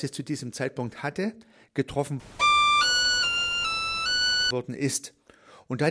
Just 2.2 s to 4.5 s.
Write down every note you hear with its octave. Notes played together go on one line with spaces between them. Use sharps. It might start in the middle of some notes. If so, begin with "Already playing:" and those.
D6
F#6
F6
E6
F#6